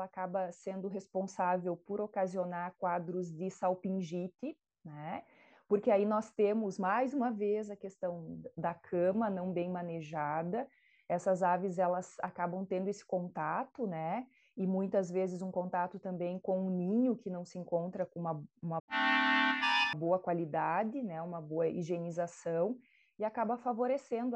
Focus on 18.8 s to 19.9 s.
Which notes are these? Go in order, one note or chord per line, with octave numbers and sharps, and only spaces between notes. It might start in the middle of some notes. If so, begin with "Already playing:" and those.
A3 C4 D4
G#5 A#5 B5 D6 G#6 A6